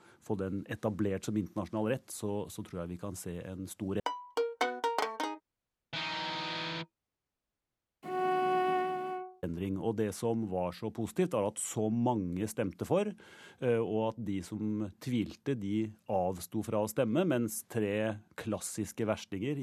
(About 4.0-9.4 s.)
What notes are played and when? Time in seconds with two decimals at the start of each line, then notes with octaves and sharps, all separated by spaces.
4.06 B5
4.37 A#4
4.61 B3 F#4 F#5
4.84 A#4
4.98 G#3 A3
5.20 D#4 G#4
5.93 E3 D#4
8.08 F#4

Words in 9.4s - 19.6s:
endring. Og det som var så positivt, er at så mange stemte for, eh, og at de som tvilte, de avsto fra å stemme, mens tre klassiske verstinger,